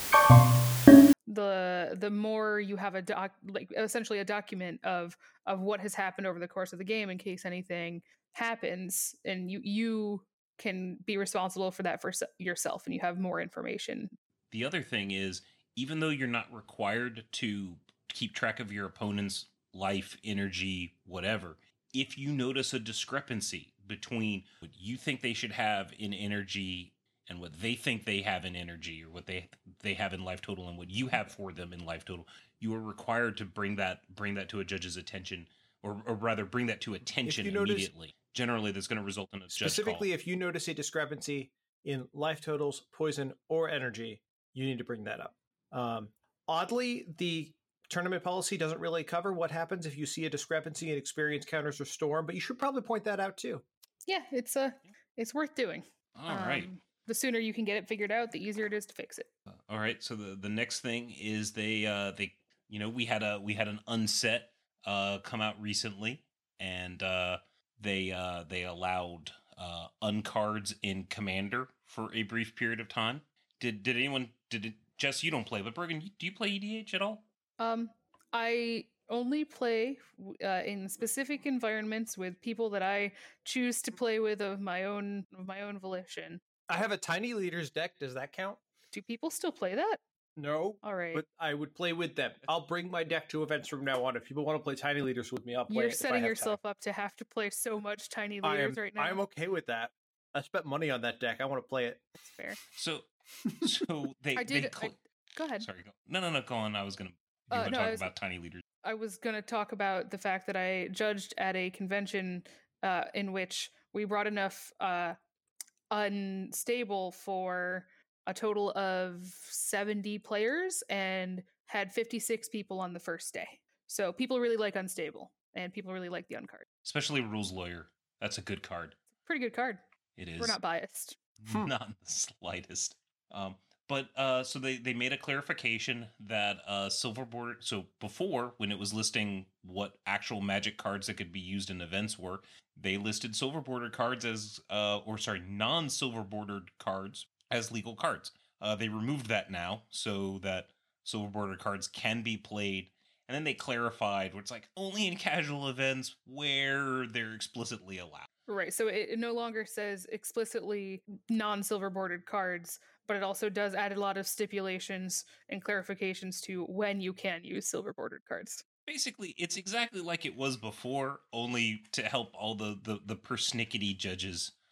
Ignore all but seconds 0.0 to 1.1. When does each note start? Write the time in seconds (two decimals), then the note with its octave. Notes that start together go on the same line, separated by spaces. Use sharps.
0.12 D5 A5 C#6 D6 G6 C#7
0.30 B2 D5 C6
0.88 C#4 D4 E4 C#5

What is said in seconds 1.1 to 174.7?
the the more you have a doc like essentially a document of of what has happened over the course of the game in case anything happens and you you can be responsible for that for yourself and you have more information. The other thing is, even though you're not required to keep track of your opponent's life, energy, whatever, if you notice a discrepancy between what you think they should have in energy and what they think they have in energy or what they they have in life total and what you have for them in life total, you are required to bring that bring that to a judge's attention or, or rather bring that to attention you notice- immediately. Generally, that's going to result in a judge call. Specifically, if you notice a discrepancy in life totals, poison, or energy, you need to bring that up. Um, oddly, the tournament policy doesn't really cover what happens if you see a discrepancy in experience counters or storm, but you should probably point that out too. Yeah, it's a it's worth doing. All right. The sooner you can get it figured out, the easier it is to fix it. All right. So the the next thing is they uh they you know we had a we had an unset uh come out recently and uh they uh they allowed uh uncards in commander for a brief period of time. Did did anyone did it Jess you don't play but Brogan do you play EDH at all? Um, I only play uh, in specific environments with people that I choose to play with of my own of my own volition. I have a tiny leaders deck. Does that count? Do people still play that? No. All right, But I would play with them. I'll bring my deck to events from now on. If people want to play tiny leaders with me, I'll play. you're it setting have yourself up to have to play so much tiny time. I am, leaders right now. I am okay with that. I spent money on that deck. I want to play it. That's fair. So so they I they did. cl- I, go ahead. Sorry go. No no no go on I was going to you Uh, were no, talking I was- about tiny leaders. I was going to talk about the fact that I judged at a convention uh, in which we brought enough uh, unstable for a total of 70 players and had 56 people on the first day. So people really like unstable and people really like the uncard. Especially rules lawyer. That's a good card. Pretty good card. It is. We're not biased. Hmm. not in the slightest. Um, but uh, so they they made a clarification that uh, silver border. So before, when it was listing what actual magic cards that could be used in events were, they listed silver bordered cards as, uh, or sorry, non silver bordered cards as legal cards. Uh, they removed that now so that silver bordered cards can be played. And then they clarified where it's like only in casual events where they're explicitly allowed. Right. So it, it no longer says explicitly non silver bordered cards, but it also does add a lot of stipulations and clarifications to when you can use silver bordered cards. basically it's exactly like it was before only to help all the the, the persnickety judges